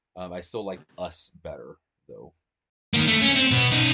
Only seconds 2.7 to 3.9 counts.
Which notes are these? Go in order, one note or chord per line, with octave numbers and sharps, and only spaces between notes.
D#3 A#3
A3
C#4
C4
B2 B3
C#4 D#4